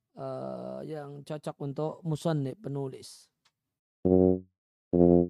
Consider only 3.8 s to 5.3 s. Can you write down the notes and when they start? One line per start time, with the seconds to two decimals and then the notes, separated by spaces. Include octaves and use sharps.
4.05 F#2
4.93 F2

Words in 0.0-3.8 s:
uh, yang cocok untuk musannib penulis.